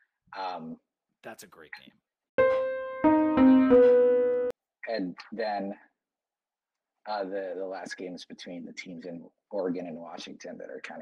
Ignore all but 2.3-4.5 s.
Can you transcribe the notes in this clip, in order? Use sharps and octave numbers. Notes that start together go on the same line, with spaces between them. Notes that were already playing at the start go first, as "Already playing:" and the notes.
C5
D#4
C4
B3